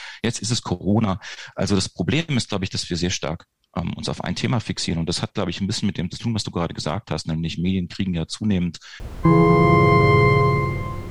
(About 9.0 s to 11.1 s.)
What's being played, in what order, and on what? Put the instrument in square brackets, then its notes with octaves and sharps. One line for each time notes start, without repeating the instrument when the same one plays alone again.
[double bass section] A#1 G2 F3 [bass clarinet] C#3 [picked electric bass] E3 [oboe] C6